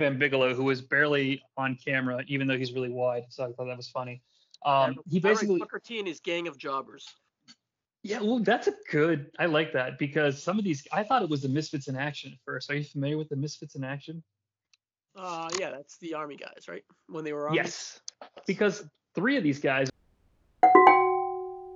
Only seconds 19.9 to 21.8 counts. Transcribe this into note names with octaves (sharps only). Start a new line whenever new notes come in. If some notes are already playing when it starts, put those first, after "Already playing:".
F#5
F#4
G5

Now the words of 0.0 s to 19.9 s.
Bam Bigelow, who was barely on camera, even though he's really wide. So I thought that was funny. Um, he basically, Booker T and his gang of jobbers. yeah, well, that's a good. I like that because some of these, I thought it was the Misfits in Action at first. Are you familiar with the Misfits in Action? Uh, yeah, that's the army guys, right? When they were army. Yes, because three of these guys